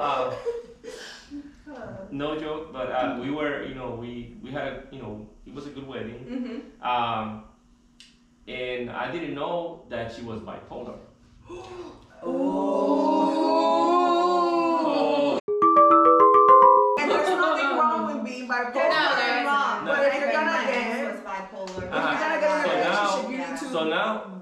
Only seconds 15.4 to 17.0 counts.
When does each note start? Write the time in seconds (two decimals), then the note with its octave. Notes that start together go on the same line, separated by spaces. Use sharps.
15.48 G#4
15.62 E4 D6
15.76 D5 D6
15.90 E4 E6
16.05 B4 D6
16.20 G#4 C6
16.34 G#4 D6
16.48 C5 C6
16.62 C5 B5
16.77 G#4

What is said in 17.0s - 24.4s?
And there's nothing wrong with being bipolar. No, there isn't. wrong. No. But if you're gonna get, was bipolar. if Uh-huh. you're gonna get in a So now- relationship, you need to. So now